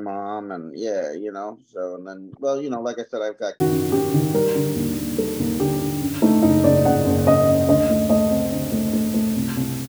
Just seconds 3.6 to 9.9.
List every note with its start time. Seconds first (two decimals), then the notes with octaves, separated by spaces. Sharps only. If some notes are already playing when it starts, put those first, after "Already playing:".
Already playing: F#2 D#3 F#4
3.71 F#2
3.92 F#2 G4
4.14 D#3
4.34 G3 A#4
4.55 D3
4.76 D#2
4.97 A#3
5.18 G3 A4
5.39 D#2
5.60 D3 G4
5.80 D3
6.02 F#2
6.22 A3 D#4
6.42 F#1 D#4
6.64 F#1 D5
6.85 F#1 F#5
7.06 F#1
7.26 F#2 D#5
7.48 F#2
7.68 D2 D#5
7.90 A3
8.10 A3 D#5
8.31 C4
8.52 D3
8.72 A3
8.93 A3
9.14 A3
9.36 C2
9.57 C2